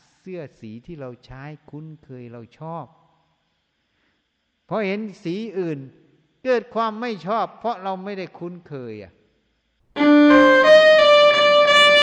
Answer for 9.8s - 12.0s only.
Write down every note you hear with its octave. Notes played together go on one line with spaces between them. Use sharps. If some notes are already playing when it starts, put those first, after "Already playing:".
D4
C5
D#5
D5
D5
D5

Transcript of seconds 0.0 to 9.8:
เสื้อสีที่เราใช้คุ้นเคยเราชอบพอเห็นสีอื่นเกิดความไม่ชอบ เพราะเราไม่ได้คุ้นเคยอะ